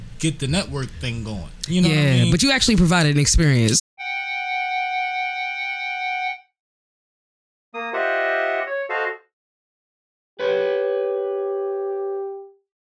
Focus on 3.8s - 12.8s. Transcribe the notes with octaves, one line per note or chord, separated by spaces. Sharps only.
F#5 G5
A#3 D#6
F4 G4 C5 D#5 E5 F#5
C#5
F#4 A4 C5 D#5 F5
G4 B4 C#5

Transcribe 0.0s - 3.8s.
get the network thing going. You know yeah, what I mean? but you actually provided an experience.